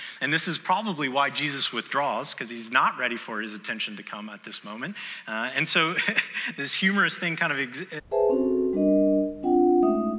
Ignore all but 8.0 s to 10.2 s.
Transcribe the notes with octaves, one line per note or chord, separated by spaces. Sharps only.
G#4 B4 C5 E5 G#5 A5
C4 C#4 F#4 A4
G3 D4 A#4 D#5
C4 D4 F4 F#5 G5
G#3 A3 C#4 D#4 E5 D#6